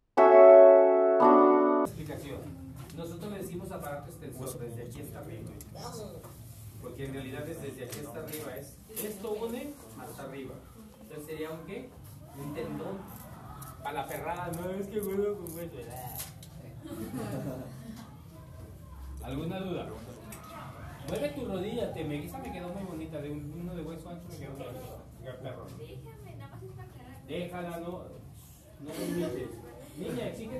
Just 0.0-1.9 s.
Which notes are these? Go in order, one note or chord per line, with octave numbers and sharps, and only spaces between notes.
C#4 F#4 A4 E5
B3 D4 F#4